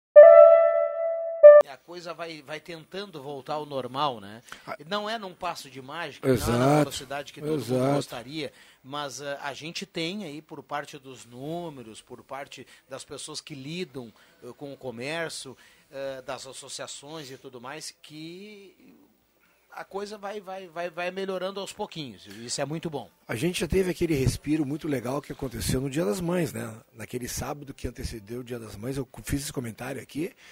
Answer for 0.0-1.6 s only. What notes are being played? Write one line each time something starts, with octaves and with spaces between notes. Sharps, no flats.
D5
E5
D5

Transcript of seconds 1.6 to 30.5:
a coisa vai, vai tentando voltar ao normal, né? Ah. Não é num passo de mágica, Exato. não é na velocidade que todo Exato. mundo gostaria, mas uh, a gente tem aí por parte dos números, por parte das pessoas que lidam uh, com o comércio, uh, das associações e tudo mais, que a coisa vai, vai, vai, vai melhorando aos pouquinhos. Isso é muito bom. A gente já teve aquele respiro muito legal que aconteceu no Dia das Mães, né? Naquele sábado que antecedeu o Dia das Mães, eu fiz esse comentário aqui,